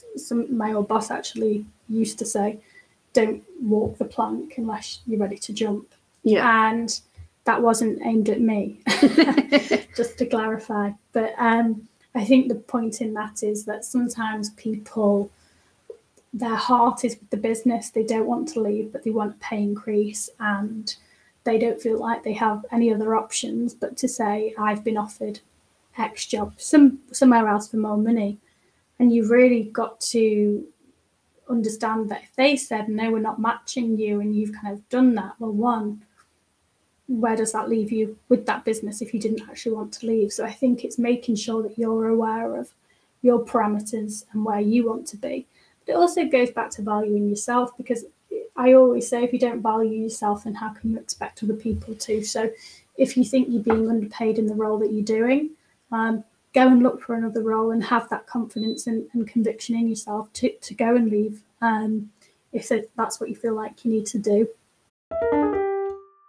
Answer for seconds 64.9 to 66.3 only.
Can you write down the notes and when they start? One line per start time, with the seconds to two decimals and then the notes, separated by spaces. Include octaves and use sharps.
65.11 E5
65.22 A#4
65.32 D4
65.42 G#4
65.53 G4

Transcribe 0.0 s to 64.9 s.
some my old boss actually used to say, "Don't walk the plank unless you're ready to jump." Yeah, and that wasn't aimed at me, just to clarify. But um, I think the point in that is that sometimes people their heart is with the business. They don't want to leave, but they want a pay increase and they don't feel like they have any other options but to say, I've been offered X job some somewhere else for more money. And you've really got to understand that if they said no, we're not matching you and you've kind of done that, well one, where does that leave you with that business if you didn't actually want to leave? So I think it's making sure that you're aware of your parameters and where you want to be but it also goes back to valuing yourself because I always say if you don't value yourself, then how can you expect other people to? So if you think you're being underpaid in the role that you're doing, um, go and look for another role and have that confidence and, and conviction in yourself to, to go and leave um, if that's what you feel like you need to do.